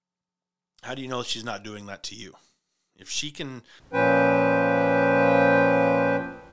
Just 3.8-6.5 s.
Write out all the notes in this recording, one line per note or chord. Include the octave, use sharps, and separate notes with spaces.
A#2 F3 C#4 B4 C5 G5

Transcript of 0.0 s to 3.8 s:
how do you know she's not doing that to you? If she can